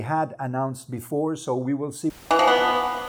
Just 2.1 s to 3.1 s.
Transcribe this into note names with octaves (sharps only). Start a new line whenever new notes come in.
E3
F3
B3